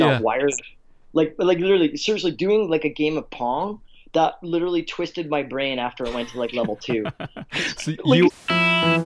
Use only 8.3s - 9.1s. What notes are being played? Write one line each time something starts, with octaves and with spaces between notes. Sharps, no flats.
F3 E4
E3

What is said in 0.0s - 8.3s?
not Yeah. wired. Like, like literally, seriously, doing like a game of Pong that literally twisted my brain after I went to like level two. So Like you,